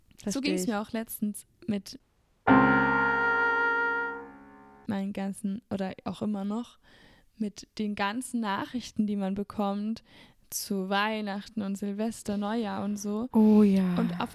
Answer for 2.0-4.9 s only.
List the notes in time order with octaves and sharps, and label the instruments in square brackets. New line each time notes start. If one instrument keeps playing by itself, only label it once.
[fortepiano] C#2 C4 [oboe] A#4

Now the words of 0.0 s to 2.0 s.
so ging es mir auch letztens mit